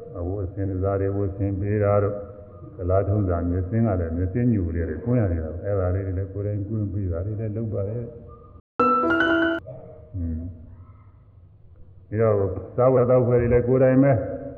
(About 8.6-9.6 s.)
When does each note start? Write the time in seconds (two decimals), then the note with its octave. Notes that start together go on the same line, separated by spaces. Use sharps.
8.80 B3 E6
9.03 E4
9.10 F6
9.20 F#6
9.26 E4 F6
9.42 F#6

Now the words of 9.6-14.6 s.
อืมပြီးတော့သာဝတ္တဖွဲ့တွေလည်းကိုယ်တိုင်ပဲ